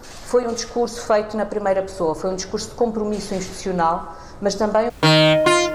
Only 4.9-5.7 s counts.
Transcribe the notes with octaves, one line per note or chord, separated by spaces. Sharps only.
D#3
F4